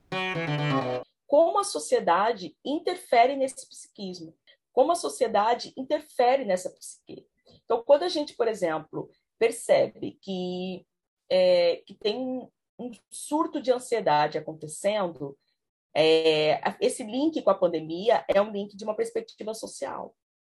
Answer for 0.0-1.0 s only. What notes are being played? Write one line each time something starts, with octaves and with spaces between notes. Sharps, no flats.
F#3
E3
D3
D3
C3
B2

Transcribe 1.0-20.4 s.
como a sociedade interfere nesse psiquismo, como a sociedade interfere nessa psique. Então, quando a gente, por exemplo, percebe que, é, que tem um surto de ansiedade acontecendo, é, esse link com a pandemia é um link de uma perspectiva social.